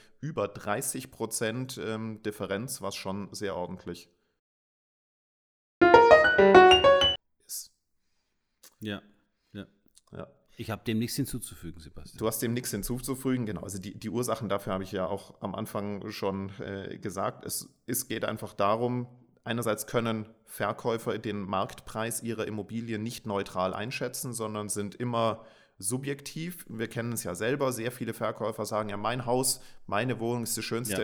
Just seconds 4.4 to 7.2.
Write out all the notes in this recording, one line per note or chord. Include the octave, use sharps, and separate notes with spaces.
F4
A#4
D#5
F#6
G3
F#4
F7
C#5
F#7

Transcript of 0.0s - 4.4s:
über 30% ähm, Differenz, was schon sehr ordentlich